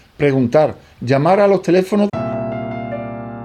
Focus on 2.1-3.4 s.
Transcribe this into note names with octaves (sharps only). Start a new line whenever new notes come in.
C2 A#2 G3 A#3 E5
E5
F5
F5
D5